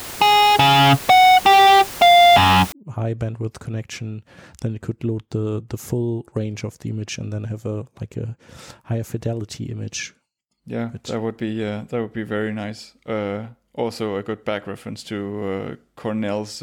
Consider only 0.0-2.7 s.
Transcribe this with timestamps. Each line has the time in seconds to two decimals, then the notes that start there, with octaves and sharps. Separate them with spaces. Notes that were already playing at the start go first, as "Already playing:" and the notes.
0.21 G#4
0.59 C#3
1.10 F#5
1.46 G4
2.02 F5
2.36 F#2